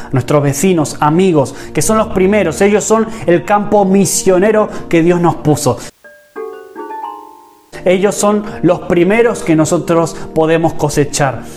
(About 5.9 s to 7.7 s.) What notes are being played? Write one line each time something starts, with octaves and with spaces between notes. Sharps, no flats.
D5
D4 F#4 G4 A4 F#5
C5
D4 D#4 F4 G#4 C5
D#5 A5
G#5 A#5 C6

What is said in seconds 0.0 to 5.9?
nuestros vecinos, amigos, que son los primeros. Ellos son el campo misionero que Dios nos puso.